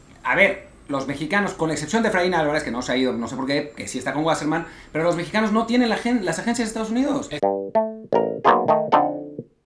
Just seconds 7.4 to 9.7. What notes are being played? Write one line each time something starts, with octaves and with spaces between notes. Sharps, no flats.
G2
A3
A1 A#4
F#3 A#3 B3 D#4 F4 G#4
D#3 A3 D#4
F2 D3 D#4 A4 F#5